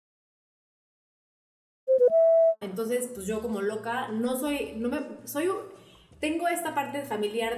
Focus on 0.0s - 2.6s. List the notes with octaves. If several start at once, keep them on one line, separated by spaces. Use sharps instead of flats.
C5
B4
E5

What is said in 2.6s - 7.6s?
Entonces, pues yo como loca, no soy, no me, soy, tengo esta parte familiar